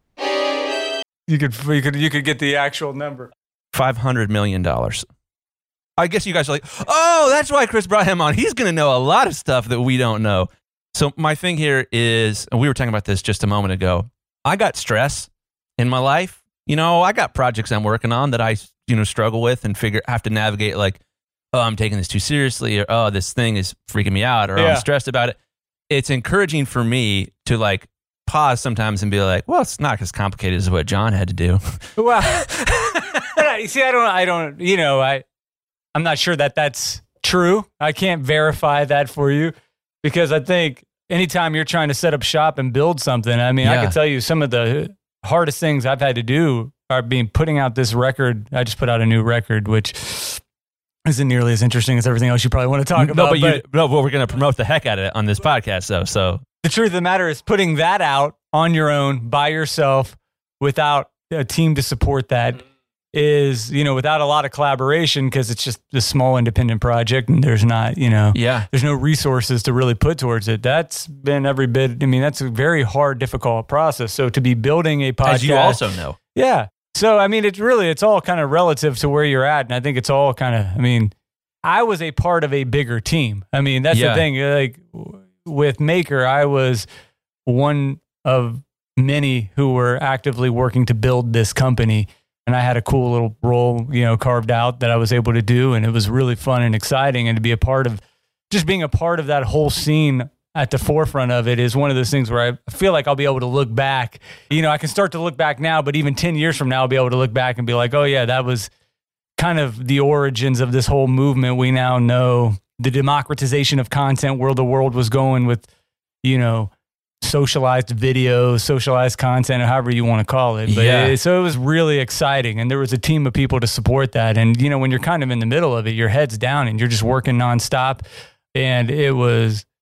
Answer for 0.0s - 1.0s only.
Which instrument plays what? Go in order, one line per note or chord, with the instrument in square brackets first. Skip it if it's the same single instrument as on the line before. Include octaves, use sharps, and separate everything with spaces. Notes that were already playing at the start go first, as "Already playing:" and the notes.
[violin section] C#4 D#4 G4 G#4 B4 D5
E5 G6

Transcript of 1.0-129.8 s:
you could, you could, you could get the actual number. five hundred million dollars. I guess you guys are like, oh, that's why Chris brought him on. He's going to know a lot of stuff that we don't know. So my thing here is, and we were talking about this just a moment ago. I got stress in my life. You know, I got projects I'm working on that I, you know, struggle with and figure have to navigate. Like, oh, I'm taking this too seriously, or oh, this thing is freaking me out, or oh, Yeah. I'm stressed about it. It's encouraging for me to like pause sometimes and be like, well, it's not as complicated as what John had to do. Well, you see, I don't, I don't, you know, I, I'm not sure that that's true. I can't verify that for you because I think anytime you're trying to set up shop and build something, I mean, I can tell you some of the hardest things I've had to do are being putting out this record. I just put out a new record, which isn't nearly as interesting as everything else you probably want to talk no, about. but, you, no, but we're going to promote the heck out of it on this podcast, though. So the truth of the matter is putting that out on your own by yourself without a team to support that mm-hmm. Is you know without a lot of collaboration because it's just a small independent project and there's not you know yeah, there's no resources to really put towards it that's been every bit i mean that's a very hard difficult process so to be building a podcast as you also know, yeah. So I mean, it's really it's all kind of relative to where you're at, and I think it's all kind of. I mean, I was a part of a bigger team. I mean, that's Yeah. the thing. Like with Maker, I was one of many who were actively working to build this company, and I had a cool little role, you know, carved out that I was able to do, and it was really fun and exciting, and to be a part of, just being a part of that whole scene at the forefront of it is one of those things where I feel like I'll be able to look back. You know, I can start to look back now, but even 10 years from now, I'll be able to look back and be like, oh, yeah, that was kind of the origins of this whole movement. We now know the democratization of content, where the world was going with, you know, socialized videos, socialized content, or however you want to call it. But Yeah. it- so it was really exciting. And there was a team of people to support that. And, you know, when you're kind of in the middle of it, your head's down and you're just working nonstop. And it was